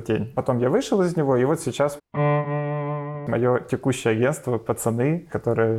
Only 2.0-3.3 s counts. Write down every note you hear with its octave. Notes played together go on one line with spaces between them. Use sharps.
D3
D3